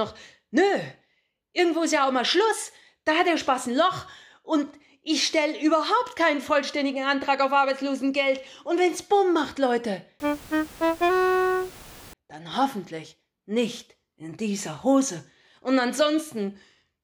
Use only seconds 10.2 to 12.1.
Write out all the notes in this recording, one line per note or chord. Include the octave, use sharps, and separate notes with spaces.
D4
D#4
E4
F4
F#4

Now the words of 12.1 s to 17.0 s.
dann hoffentlich nicht in dieser Hose. Und ansonsten